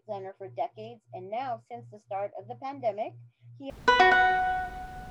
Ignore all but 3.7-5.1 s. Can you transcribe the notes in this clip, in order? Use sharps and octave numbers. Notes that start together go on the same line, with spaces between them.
B4
F#4
F#5